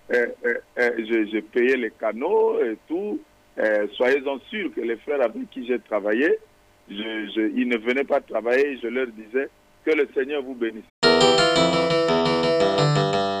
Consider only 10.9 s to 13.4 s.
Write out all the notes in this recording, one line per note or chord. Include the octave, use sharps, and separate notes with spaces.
E2 A#4
E3 G4
E3 F4
F2 E4
E3
E3
E2
E3
E3
G2
D3
G2
G2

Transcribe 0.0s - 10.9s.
Euh, euh, euh, je, je payais les canaux et tout. Soyez-en sûrs que les frères avec qui j'ai travaillé, je, je- ils ne venaient pas travailler. Je leur disais que le Seigneur vous bénisse.